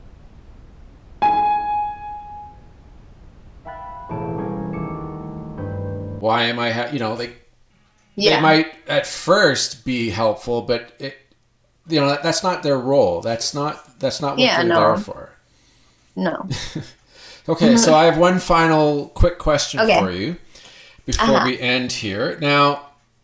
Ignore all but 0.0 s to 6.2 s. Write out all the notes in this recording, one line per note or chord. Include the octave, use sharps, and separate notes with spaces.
G#5
E5 F5 G5 B5 F#6 A6
E1 A1 A2 C4 A5 D7
G3 A#3 C4 C#4 G#4
D#2 A3 D6 C#7 E7
F#4
G2 B4 C5 G6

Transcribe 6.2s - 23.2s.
Why am I?" Ha-? You know, like yeah they might at first be helpful, but it you know that, that's not their role. That's not that's not what Yeah, they're no. there for. no Okay, so I have one final quick question Okay. for you before Uh-huh. we end here. Now,